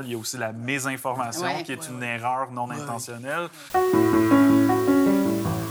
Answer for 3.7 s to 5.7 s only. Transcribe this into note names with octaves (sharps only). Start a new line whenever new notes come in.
F#4
A2
A2
C#4
A2
F#4
C#4
G3
A2
A1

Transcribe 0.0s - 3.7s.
Il y a aussi la mésinformation, Ouais. qui est une erreur non intentionnelle.